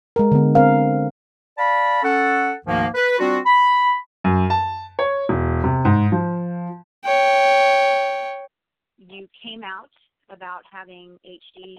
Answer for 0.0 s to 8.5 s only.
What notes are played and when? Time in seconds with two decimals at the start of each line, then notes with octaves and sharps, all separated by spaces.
0.16 G#3 A#4
0.32 D3 B3
0.55 C4 A#4 F5
1.58 D5 F5 A5 B5
2.03 C#4 A4 F#5
2.66 D2 G#2 D#3 F3 A#3
2.94 B4
3.19 G3 C4 D4 F4 F#4
3.46 B5
4.24 F#2
4.50 A5
4.99 C#5
5.29 E1
5.64 C3
5.85 G#2
6.12 F3
7.05 C#5 G5